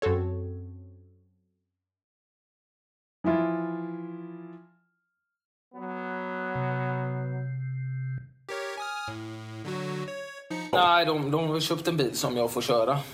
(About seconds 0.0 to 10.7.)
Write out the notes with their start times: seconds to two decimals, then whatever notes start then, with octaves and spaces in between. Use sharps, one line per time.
0.02 F#2 C4 F#4 A4 C#5
3.24 E3 F3 E4 F4
5.74 F#3 B3
6.55 C3
8.49 G4 A#4 C#5
8.78 G#5 D#6 F6
9.08 A2
9.65 D3 F#3 F#4
10.08 C#5
10.50 F3 D#4 C#7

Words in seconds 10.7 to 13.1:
Nej, de, de har köpt en bil som jag får köra.